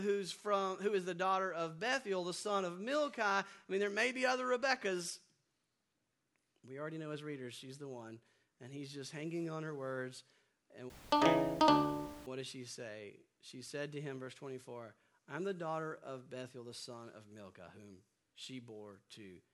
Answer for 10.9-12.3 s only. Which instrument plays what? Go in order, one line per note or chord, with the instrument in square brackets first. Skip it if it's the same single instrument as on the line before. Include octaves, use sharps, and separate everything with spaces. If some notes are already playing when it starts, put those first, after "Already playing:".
[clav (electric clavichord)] D4
C#3 E3 D#4
D#4
D2 D4